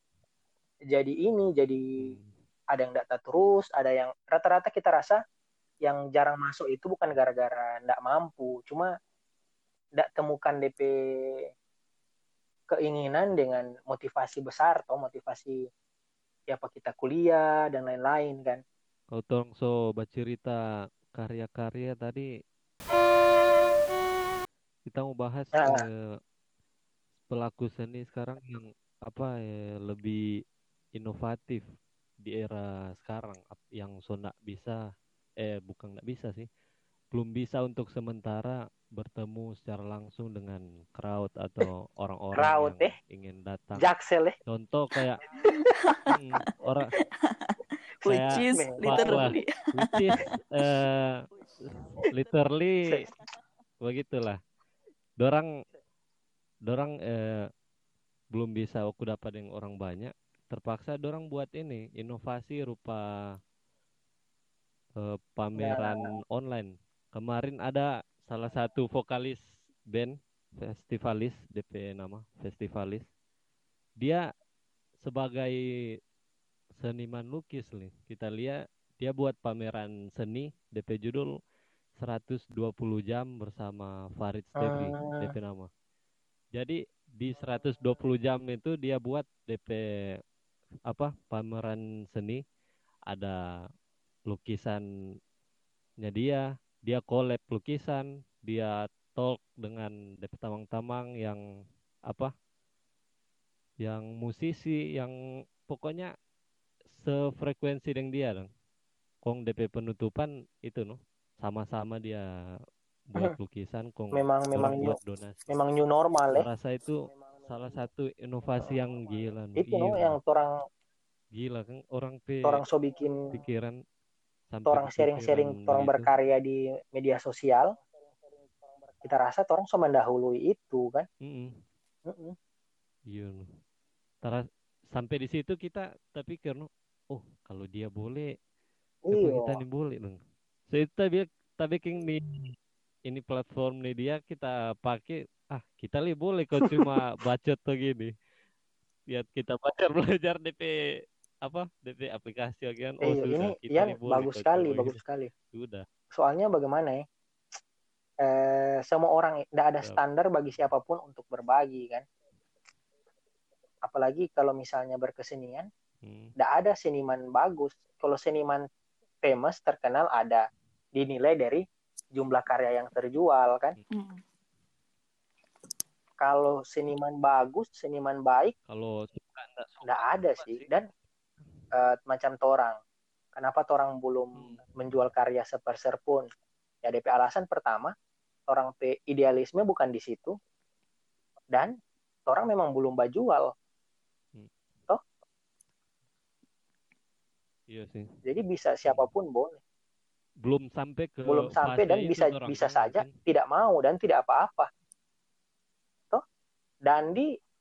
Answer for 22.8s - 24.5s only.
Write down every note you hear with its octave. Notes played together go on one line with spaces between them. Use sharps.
F4 D5
F#4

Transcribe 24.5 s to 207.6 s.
kita mau bahas Nah. eh, pelaku seni sekarang yang apa ya lebih inovatif di era sekarang yang so nggak bisa eh bukan nggak bisa sih belum bisa untuk sementara bertemu secara langsung dengan crowd atau orang-orang Crowd, yang eh. ingin datang. Jaksel eh. Contoh kayak hmm, orang Which is Meh, literally. which is eh, literally begitulah. Dorang dorang eh, belum bisa aku dapat yang orang banyak, terpaksa dorang buat ini inovasi rupa eh, pameran online. Kemarin ada salah satu vokalis band festivalis DP nama festivalis. Dia sebagai seniman lukis nih. Kita lihat dia buat pameran seni DP judul 120 jam bersama Farid Stefi Hmm. DP nama. Jadi di 120 jam itu dia buat DP apa pameran seni ada lukisannya dia, dia collab lukisan, dia talk dengan DP tamang-tamang yang apa? Yang musisi yang pokoknya sefrekuensi dengan dia dong. Kong DP penutupan itu no sama-sama dia buat lukisan kong Memang memang orang new, buat donasi. memang new normal. Saya rasa itu salah satu inovasi yang gila. Itu Iya, yang orang gila kan orang pe orang so bikin pikiran sampai orang sharing-sharing orang gitu. berkarya di media sosial kita rasa orang so mendahului itu kan Mm-mm. Mm-mm. Iya no. Tara- sampai di situ kita tapi karena oh kalau dia boleh iya kita nih boleh dong. So itu tapi tapi king di ini platform nih dia kita pakai ah kita li boleh kok cuma bacot tuh gini. Lihat kita belajar belajar DP apa DP aplikasi kan oh Iya, sudah ini kita boleh bagus sekali bagus sekali. Sudah. soalnya bagaimana ya? Eh, semua orang tidak ada standar bagi siapa pun untuk berbagi kan? Apalagi kalau misalnya berkesenian Hmm. tidak ada seniman bagus. Kalau seniman famous terkenal ada dinilai dari jumlah karya yang terjual kan? Hmm. kalau seniman bagus seniman baik Kalau nggak ada apa sih. dan eh, macam torang. Kenapa torang belum Hmm. menjual karya seperser pun? Ya DP alasan pertama orang pe idealisme bukan di situ. Dan orang memang belum bajual. Iya sih. jadi bisa siapa pun boleh Belum sampai ke belum sampai dan bisa bisa kan, saja mungkin. tidak mau dan tidak apa-apa toh dan di